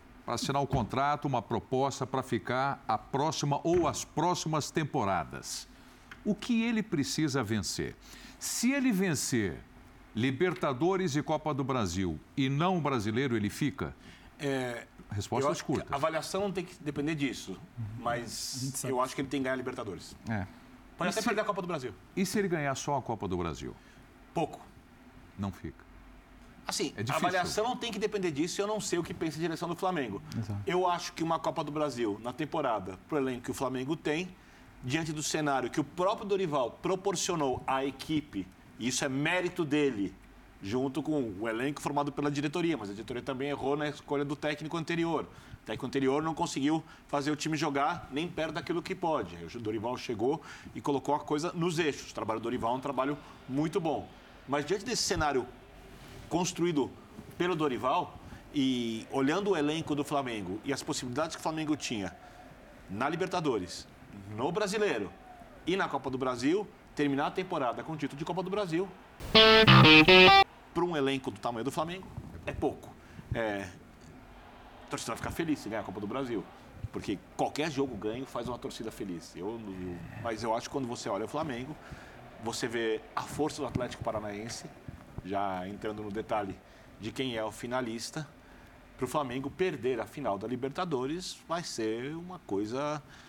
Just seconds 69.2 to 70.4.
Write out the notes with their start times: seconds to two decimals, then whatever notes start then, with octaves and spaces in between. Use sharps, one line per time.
69.35 A3
69.67 C2
69.84 D#3
70.08 F#3
70.28 G4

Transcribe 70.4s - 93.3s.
para um elenco do tamanho do Flamengo é pouco. É, a torcida vai ficar feliz se ganhar a Copa do Brasil. Porque qualquer jogo ganho faz uma torcida feliz. Eu, eu- mas eu acho que quando você olha o Flamengo, você vê a força do Atlético Paranaense, já entrando no detalhe de quem é o finalista, para o Flamengo perder a final da Libertadores vai ser uma coisa